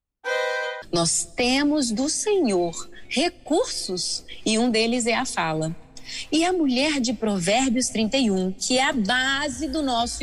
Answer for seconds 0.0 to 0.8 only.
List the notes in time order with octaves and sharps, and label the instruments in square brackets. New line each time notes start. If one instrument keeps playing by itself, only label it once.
[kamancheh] B4 [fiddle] C5 D#5 [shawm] G5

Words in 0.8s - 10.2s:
nós temos do Senhor recursos e um deles é a fala. E a mulher de Provérbios 31, que é a base do nosso